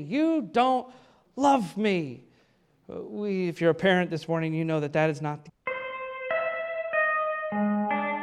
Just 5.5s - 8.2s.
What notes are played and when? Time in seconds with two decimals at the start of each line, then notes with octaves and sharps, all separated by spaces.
5.67 C5
6.31 E5
6.93 D#5
7.52 G#3
7.91 D4